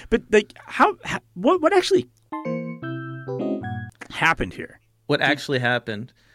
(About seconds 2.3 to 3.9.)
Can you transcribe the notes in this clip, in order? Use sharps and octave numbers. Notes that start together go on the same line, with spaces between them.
D#4 A5 C6
E3 A#3 C5 C#7
C3 E4 E6 G6
C3 G4 B4
G#3 C4 C#4 E4 F#4 D#5
G2 A#2 F#5 G#6